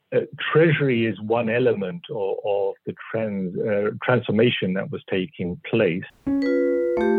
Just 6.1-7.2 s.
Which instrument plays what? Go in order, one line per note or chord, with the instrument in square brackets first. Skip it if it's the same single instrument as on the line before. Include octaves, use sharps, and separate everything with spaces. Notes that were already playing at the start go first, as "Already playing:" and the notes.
[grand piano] C#4
[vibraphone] F4 B4
[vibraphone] A3 G4 [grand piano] F4